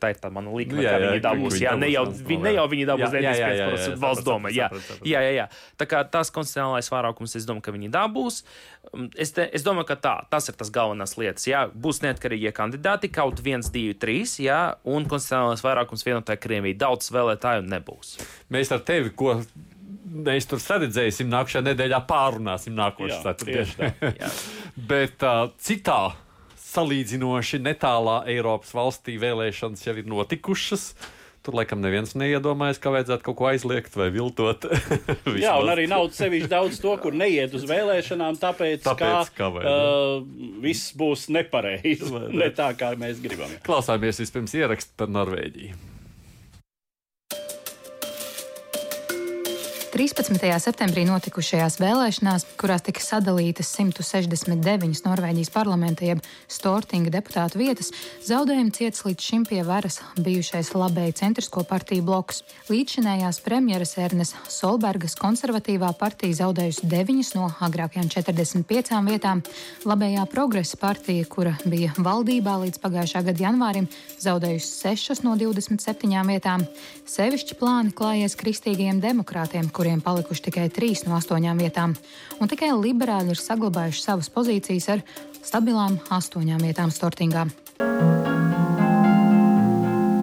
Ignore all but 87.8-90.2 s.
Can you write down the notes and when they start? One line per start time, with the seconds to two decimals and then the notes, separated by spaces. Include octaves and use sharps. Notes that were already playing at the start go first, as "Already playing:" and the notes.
Already playing: A#3 C#4 G#4 A#4 C#5 E5
87.99 E3
88.25 A#3 C#4
88.51 F3
88.78 G#3 C4
89.04 F3 F5
89.30 G#3 C4
89.56 A#2
89.82 F3 G#3 C4